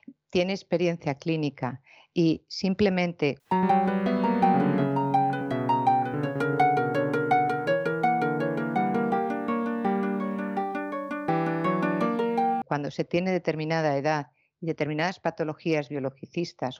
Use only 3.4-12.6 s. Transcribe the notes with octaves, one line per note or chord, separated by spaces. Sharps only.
F#3 A#5
G3
F#3 G5
G3 B4
B3 E5
A#3 A#5
F#3 G5
C#3
D3 B4
C#3 E5
A#5
G5
B4
C#3
B2 E5
A#5
G5
B4
D3
C#3 C#5
C#3
D3 A#4
D3
C#3 F#5
B2 A#4
D3 C#5
A#4
F#5
A#4
E3 C#5
E3 A#4
A#3 F#5
D3 A#4
E3 C#5
A#3 A#4
G3 F#5
A#3 A#4
A#3 G4
D4
A#3 C#5
D4
G3 G4
D4
C#5
D4
G4
D4
C#5
D4
E3 G4
D4
F#3 C#5
D4
A#3 D5
A#4
G5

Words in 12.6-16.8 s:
cuando se tiene determinada edad y determinadas patologías biologicistas,